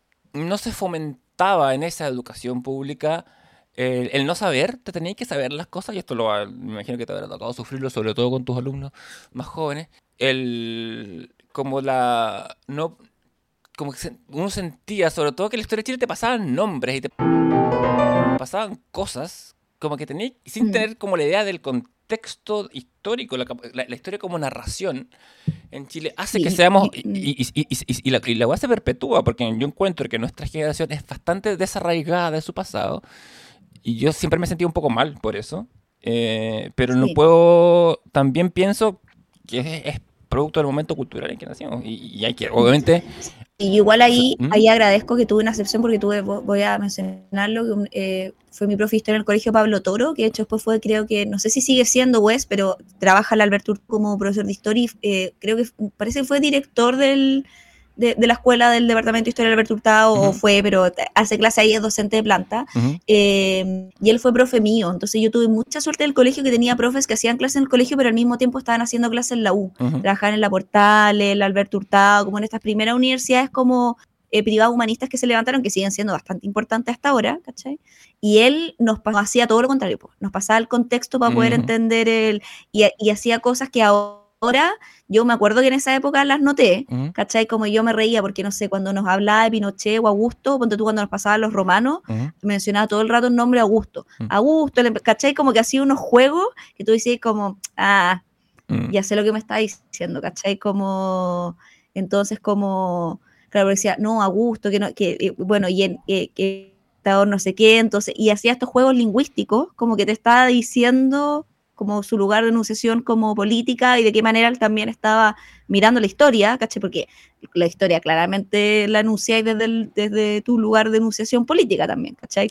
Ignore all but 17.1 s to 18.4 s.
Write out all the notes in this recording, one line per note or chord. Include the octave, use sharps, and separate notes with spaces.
C3 E3 A4
B2 G4
B4
B2 C5
D5
C3 F3 C5